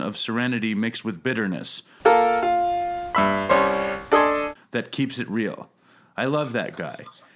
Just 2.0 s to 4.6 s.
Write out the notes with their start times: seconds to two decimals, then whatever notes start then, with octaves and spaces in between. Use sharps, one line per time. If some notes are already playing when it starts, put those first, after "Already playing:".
2.05 A#3 F4 A4 A#4
2.43 F4
3.15 G2 E5 B5
3.49 C2 G3 C#4 C5
4.12 D4 A4 D#5 G#5 C6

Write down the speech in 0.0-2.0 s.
of serenity mixed with bitterness